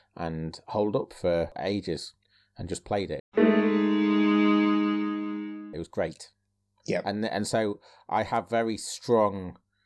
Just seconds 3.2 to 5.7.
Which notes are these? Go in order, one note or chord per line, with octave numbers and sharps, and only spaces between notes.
G#3 A3 D#4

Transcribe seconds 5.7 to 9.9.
It was great. Yeah. and and so I have very strong